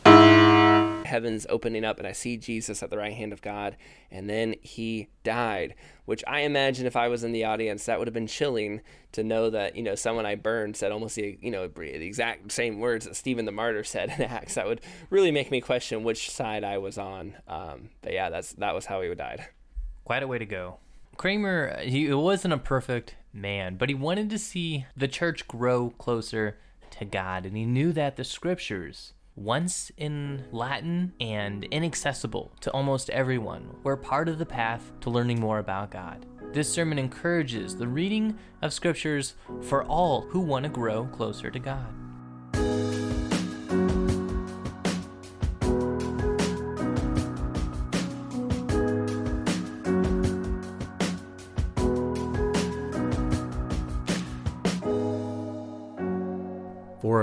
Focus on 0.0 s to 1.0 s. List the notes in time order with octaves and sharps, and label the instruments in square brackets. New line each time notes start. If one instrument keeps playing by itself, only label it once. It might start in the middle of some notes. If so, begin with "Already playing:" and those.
[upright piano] G#2 E4